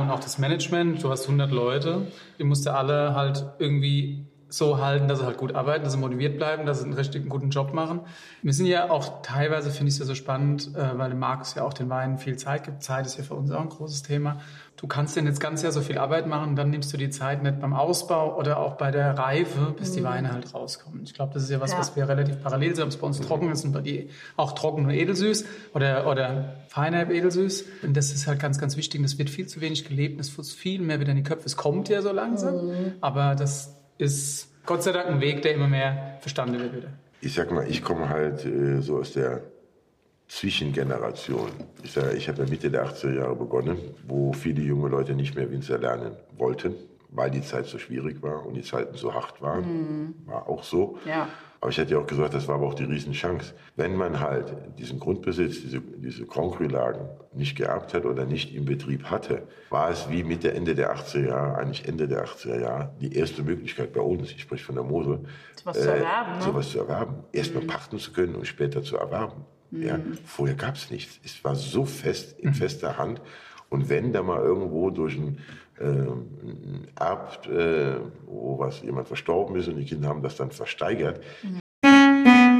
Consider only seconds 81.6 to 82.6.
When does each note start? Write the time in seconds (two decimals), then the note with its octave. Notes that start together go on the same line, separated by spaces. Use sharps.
81.84 C#4
82.26 B3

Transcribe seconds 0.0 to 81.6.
Und auch das Management, du hast 100 Leute, die musst du alle halt irgendwie so halten, dass sie halt gut arbeiten, dass sie motiviert bleiben, dass sie einen richtig guten Job machen. Wir sind ja auch teilweise, finde ich es ja so spannend, äh, weil Markus ja auch den Weinen viel Zeit gibt. Zeit ist ja für uns auch ein großes Thema. Du kannst denn jetzt ganz Jahr so viel Arbeit machen, dann nimmst du die Zeit nicht beim Ausbau oder auch bei der Reife, bis mhm. die Weine halt rauskommen. Ich glaube, das ist ja was, ja. was wir relativ parallel sind, ob es bei uns trocken ist und bei dir auch trocken und edelsüß oder, oder feiner edelsüß. Und das ist halt ganz, ganz wichtig. Das wird viel zu wenig gelebt, es fußt viel mehr wieder in die Köpfe. Es kommt ja so langsam, mhm. aber das ist Gott sei Dank ein Weg, der immer mehr verstanden wird. Ich sag mal, ich komme halt äh, so aus der Zwischengeneration. Ich sage, ich habe Mitte der 80er Jahre begonnen, wo viele junge Leute nicht mehr Winzer lernen wollten, weil die Zeit so schwierig war und die Zeiten so hart waren. Mhm. War auch so. Ja. Aber ich hätte ja auch gesagt, das war aber auch die Riesenchance. Wenn man halt diesen Grundbesitz, diese, diese Concrete-Lagen nicht geerbt hat oder nicht im Betrieb hatte, war es wie Mitte, Ende der 80er Jahre, eigentlich Ende der 80er Jahre, die erste Möglichkeit bei uns, ich spreche von der Mosel, sowas äh, zu erwerben. Ne? Sowas zu erwerben. Erstmal mhm. pachten zu können und später zu erwerben. Mhm. Ja, vorher gab es nichts. Es war so fest, in fester Hand. Und wenn da mal irgendwo durch ein, äh, ein Erb, äh, wo was jemand verstorben ist und die Kinder haben das dann versteigert, mhm.